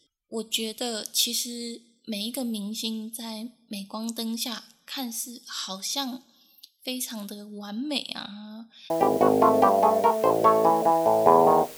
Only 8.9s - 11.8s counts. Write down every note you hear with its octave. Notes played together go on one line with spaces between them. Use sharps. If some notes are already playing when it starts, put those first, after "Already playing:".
Already playing: E3
G#1 G4
G#1 F#4
A3 F4
G2 G4
A3 G#4
A3 A#4
A1 C5
A3 C#5
E3
E3
A2
E2
D#3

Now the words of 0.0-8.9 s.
我觉得其实每一个明星在镁光灯下看似好像非常的完美啊，